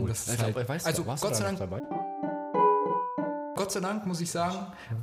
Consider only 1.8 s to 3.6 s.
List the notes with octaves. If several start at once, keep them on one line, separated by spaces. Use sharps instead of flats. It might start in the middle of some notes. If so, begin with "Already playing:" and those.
Already playing: D4
G4
D4
G#4 B4
B4
D4